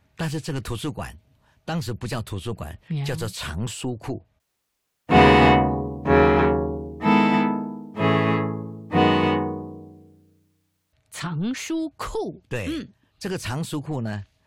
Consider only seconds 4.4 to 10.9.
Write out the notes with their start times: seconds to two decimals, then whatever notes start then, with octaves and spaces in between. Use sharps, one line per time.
5.10 D#2 C#3 G#3 B3 F#4
6.06 D#2 C#3 F#3
7.01 D#3 G#3 B3 E4 A4
7.96 A2 E3 A3 C#4 G#4
8.91 F#2 D#3 G#3 B3 F#4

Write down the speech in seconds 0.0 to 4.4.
但是这个图书馆当时不叫图书馆呀，叫做藏书库。